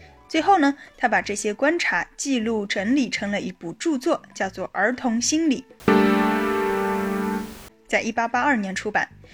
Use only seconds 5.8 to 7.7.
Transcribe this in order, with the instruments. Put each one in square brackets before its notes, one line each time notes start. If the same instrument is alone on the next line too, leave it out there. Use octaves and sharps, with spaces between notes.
[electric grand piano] G3 A3 A#3 D4 G4 A4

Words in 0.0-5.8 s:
最后呢，他把这些观察记录整理成了一部著作，叫做《儿童心理》，